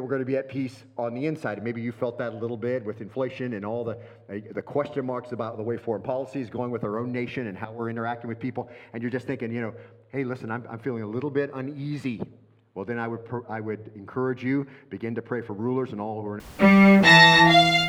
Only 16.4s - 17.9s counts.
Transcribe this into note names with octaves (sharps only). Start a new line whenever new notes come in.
G3
E3 A5 A#6
F5